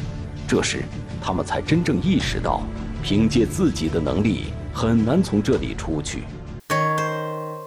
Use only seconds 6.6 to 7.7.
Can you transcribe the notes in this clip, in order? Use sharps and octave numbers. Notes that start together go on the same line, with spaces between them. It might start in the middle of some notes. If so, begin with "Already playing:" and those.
D#3 C#5
C5